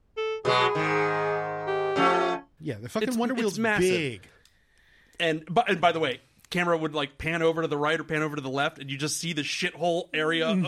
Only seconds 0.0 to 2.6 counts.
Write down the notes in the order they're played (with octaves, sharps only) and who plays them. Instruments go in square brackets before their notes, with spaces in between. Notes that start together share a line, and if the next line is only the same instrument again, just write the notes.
[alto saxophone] A4
[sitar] B2 F#3 G#3 [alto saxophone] G#4
[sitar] G#2 D#3
[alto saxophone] G4
[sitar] F3 A3 C#4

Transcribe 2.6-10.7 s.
Yeah, the fucking It's- Wonder Wheel's massive. big. And but and by the way, camera would like pan over to the right or pan over to the left, and you just see the shithole area Mm.